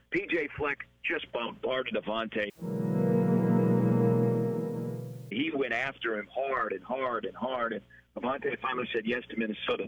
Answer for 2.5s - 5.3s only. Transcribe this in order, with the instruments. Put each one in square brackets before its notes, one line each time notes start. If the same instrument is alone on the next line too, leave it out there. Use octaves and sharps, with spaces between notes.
[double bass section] B2 D3 E3 F#3 G#3 A#3